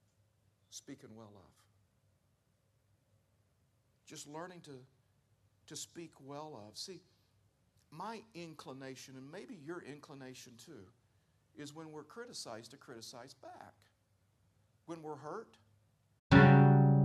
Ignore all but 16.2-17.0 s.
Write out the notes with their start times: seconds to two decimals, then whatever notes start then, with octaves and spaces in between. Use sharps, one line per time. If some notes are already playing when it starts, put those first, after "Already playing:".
16.31 C#3 F#3 G3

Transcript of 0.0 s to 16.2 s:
Speaking well of. Just learning to, to speak well of. See, my inclination, and maybe your inclination too, is when we're criticized to criticize back. When we're hurt,